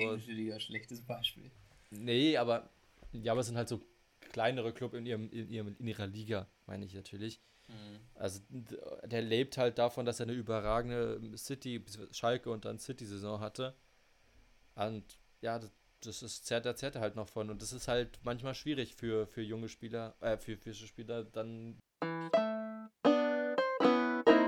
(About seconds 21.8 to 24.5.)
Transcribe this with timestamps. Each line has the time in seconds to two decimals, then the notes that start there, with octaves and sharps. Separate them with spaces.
22.02 E3
22.33 A3 E5
23.05 B3 D4
23.58 C5
23.80 B3 C#4 E4 B4
24.27 A#3 C4 D#4 E4 A#4